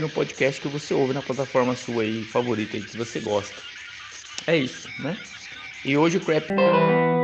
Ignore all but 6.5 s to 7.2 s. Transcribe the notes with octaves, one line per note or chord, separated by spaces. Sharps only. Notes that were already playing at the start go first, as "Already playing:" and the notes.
Already playing: G3
C5
E3
B4
B3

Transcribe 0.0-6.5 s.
no podcast que você ouve na plataforma sua aí favorita aí, que você gosta. É isso, né? E hoje o Crap